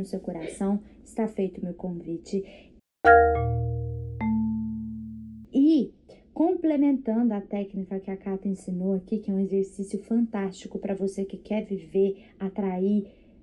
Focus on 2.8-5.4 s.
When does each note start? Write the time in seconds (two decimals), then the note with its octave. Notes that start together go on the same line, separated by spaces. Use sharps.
3.05 D#2 A#4 F5 F6 G#6 A#6
3.35 A#2
4.21 A3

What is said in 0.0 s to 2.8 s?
seu coração, está feito o meu convite.